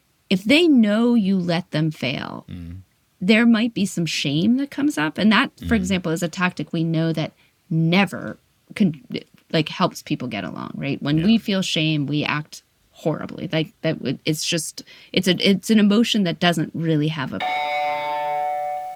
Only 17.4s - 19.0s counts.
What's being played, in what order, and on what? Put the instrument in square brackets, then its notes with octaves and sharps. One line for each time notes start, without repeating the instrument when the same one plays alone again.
[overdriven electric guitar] D5 F#5